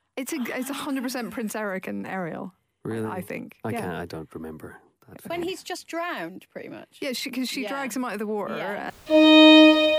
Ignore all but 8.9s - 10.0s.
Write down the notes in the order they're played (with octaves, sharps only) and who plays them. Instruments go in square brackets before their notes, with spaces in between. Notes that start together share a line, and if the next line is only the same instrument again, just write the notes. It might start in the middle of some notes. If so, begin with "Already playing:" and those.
[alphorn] D#4 [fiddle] D#5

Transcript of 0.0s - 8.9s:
It's a it's a hundred percent Prince Eric and Ariel. Really, I think. I yeah. can't. I don't remember that. When he's just drowned, pretty much. Yeah, because she, Yeah. drags him out of the water Yeah.